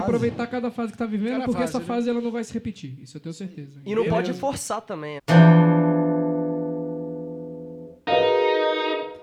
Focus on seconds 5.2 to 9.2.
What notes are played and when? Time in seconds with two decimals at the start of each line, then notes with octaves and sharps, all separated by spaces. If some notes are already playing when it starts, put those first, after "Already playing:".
5.28 E2 E3 F3 D4 G5
8.08 D#4 F#4 G#4 A#4 B4 D#5 F5